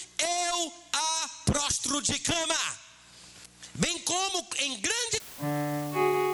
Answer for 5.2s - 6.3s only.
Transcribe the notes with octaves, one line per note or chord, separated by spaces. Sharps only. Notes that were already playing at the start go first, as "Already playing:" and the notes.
D3
F#4 G#4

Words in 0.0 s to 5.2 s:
eu a prostro de cama. Bem como em grande